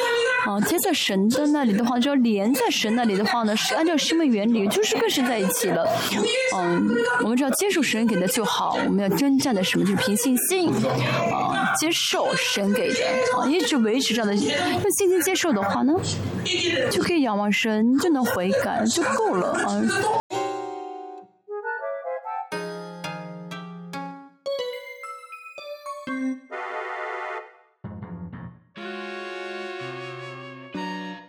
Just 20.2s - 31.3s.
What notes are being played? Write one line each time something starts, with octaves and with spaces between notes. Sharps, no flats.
D#4 F#4 G4 A#4 C5 C#5
G#4
A#4 A5 F#6
C#5 E5 D6
C5 E5 F5 G#5
F#5 G5 A5 E6
F3 D#4 G#4
D#3 F5 G#5
G4 E5
C#4
C#5
B4
C7
E6
D#7
D5
C#6
C4
F#4 G4 A4 B4 D#5 F5
F2 G#2
E2 G2 F3 F#3
E1 A#1 F#2 A2
G#3 F4 F#4 C#5
C3
F#3 D4 B4 F5 A#5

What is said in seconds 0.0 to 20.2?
啊，贴在神的那里的话，只要连在神那里的话呢，是按照生命原理，就是跟神在一起了。嗯，我们只要接受神给的就好。我们要征战的什么？就是凭信心啊，接受受神给的啊，一直维持这样的用信心接受的话呢，就可以仰望神，就能悔改就够了啊。